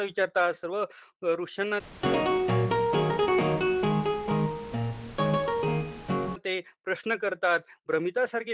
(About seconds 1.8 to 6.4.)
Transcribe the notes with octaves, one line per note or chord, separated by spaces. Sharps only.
C#3 F#3 A#3 F#4
D#4
F#4
A#2 F#3 A#3
A#4
D#3 F#3 A#3 G#4
A#4
G#4
F#4
D#3 F#3 A#3 D#4
F#4
D#3 G#3 G#4
G#4
D#3 G#3 A#4
A#2 A#3
D#3 G#3 C#5
C#5
A#4
D#3 A#3 G#4
C#3 F#3 A#3